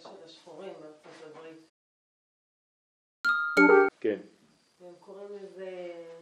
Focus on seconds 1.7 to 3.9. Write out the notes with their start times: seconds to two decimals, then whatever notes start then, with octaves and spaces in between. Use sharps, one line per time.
3.25 D#6 F6
3.57 F#3 D4 G4 F6 C#7
3.69 G4 G#4 A#4 A5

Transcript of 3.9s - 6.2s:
כן. והם קוראים לזה,